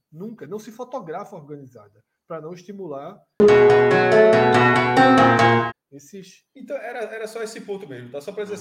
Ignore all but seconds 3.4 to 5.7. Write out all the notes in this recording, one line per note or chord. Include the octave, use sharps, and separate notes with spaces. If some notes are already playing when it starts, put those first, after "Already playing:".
Already playing: G#3
B2
B2
F#3
A3
B2
B2
B2
C4
A#2
A#2